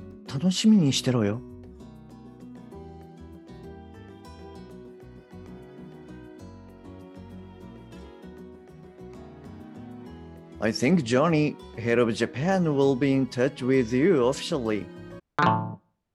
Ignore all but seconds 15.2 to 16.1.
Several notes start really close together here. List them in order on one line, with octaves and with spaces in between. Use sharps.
D3 F3 A2